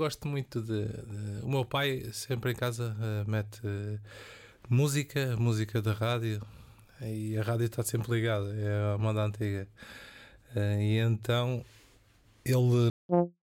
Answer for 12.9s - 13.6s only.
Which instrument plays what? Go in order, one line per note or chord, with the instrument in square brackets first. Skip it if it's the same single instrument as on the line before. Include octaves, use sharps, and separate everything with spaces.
[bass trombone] F3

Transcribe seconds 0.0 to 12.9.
gosto muito de, de- O meu pai sempre em casa eh, mete música, música da rádio e a rádio está sempre ligada, é a moda antiga. Eh, e então ele